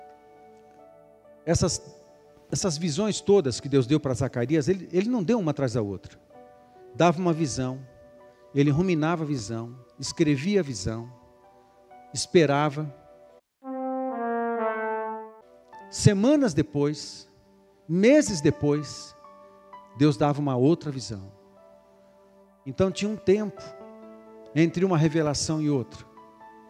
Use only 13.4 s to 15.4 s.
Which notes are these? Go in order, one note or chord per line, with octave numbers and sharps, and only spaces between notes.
C4
A#3
A3